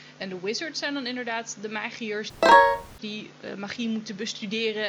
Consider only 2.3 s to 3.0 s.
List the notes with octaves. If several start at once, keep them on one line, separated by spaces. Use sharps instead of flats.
A#4 C5 C#5 E5